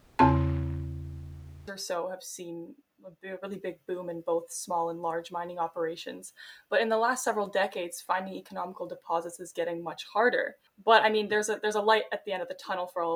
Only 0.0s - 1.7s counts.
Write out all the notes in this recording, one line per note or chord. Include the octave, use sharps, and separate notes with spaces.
E2 C#3 C4 A5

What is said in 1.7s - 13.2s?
or so have seen a really big boom in both small and large mining operations. But in the last several decades, finding economical deposits is getting much harder. But I mean, there's a there's a light at the end of the tunnel for all